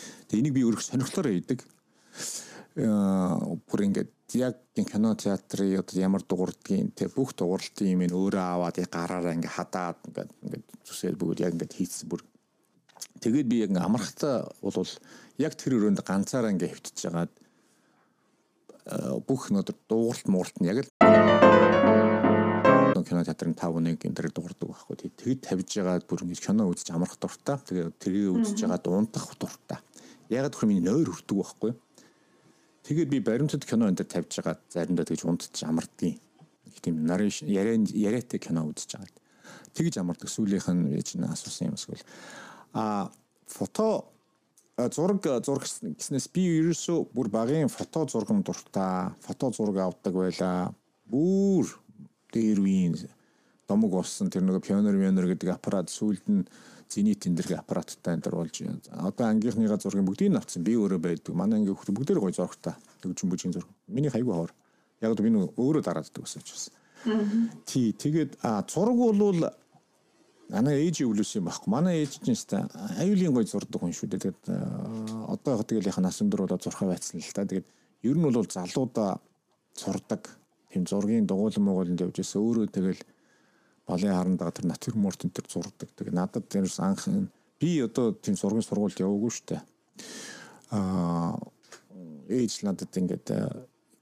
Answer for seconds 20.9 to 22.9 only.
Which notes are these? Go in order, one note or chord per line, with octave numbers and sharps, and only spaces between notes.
G#2 F3 A3 E5
D#5
D5
G#2 F3 A3 C5
B4
C5
C#5
G#2 F3 A3
G#2 F3 A3
C3 E3 G#3 C#4 E4 C5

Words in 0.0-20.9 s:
Тэгээ энийг би өөрөх сонирхлоор хийдэг. Аа бүр ингээд яг кино театрын одоо ямар дуурдгийн тэг бүх дууралтын юм ин өөрөө аваад яг гараараа ингээд хадаад ингээд ингээд зүсэл бүгд яг ингээд хийцсэн бүр Тэгээд би яг амрахтаа бол яг тэр өрөөнд ганцаараа ингээ хөвтөж жагаад э, бүх нөдөр дууралт мууралт нь яг л